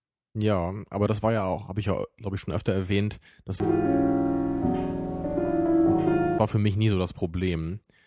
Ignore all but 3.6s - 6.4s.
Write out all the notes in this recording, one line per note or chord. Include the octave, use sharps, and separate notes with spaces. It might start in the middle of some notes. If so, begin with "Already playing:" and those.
Already playing: G#2 E3 F#4 G4
F4
C#4
E2 B2 F#3
D4
F4
E4
E4
G#2 D#3 F#3 F#4
F4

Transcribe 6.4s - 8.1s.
war für mich nie so das Problem.